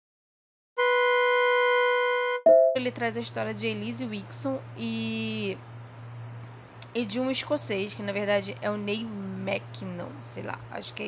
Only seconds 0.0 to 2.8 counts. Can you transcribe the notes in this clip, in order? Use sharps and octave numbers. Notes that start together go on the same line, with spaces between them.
B4 C6
C5 E5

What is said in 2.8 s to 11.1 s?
ele traz a história de Elise Wixon e, e de um escocês, que na verdade é o Neil Mackinnon, sei lá, acho que é